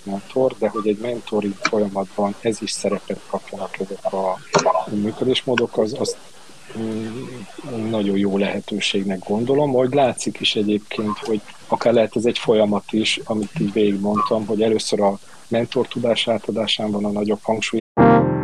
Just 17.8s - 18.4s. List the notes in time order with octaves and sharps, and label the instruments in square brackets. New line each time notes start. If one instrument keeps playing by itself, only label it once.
[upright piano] F2 C3 D#3 G3 C4 [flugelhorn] A#3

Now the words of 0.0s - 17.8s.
mentor, de hogy egy mentori folyamatban ez is szerepet kapjanak ezek a működésmódok, az, az mm, nagyon jó lehetőségnek gondolom, hogy látszik is egyébként, hogy akár lehet ez egy folyamat is, amit így végigmondtam, hogy először a mentor tudás átadásán van a nagyobb hangsúly,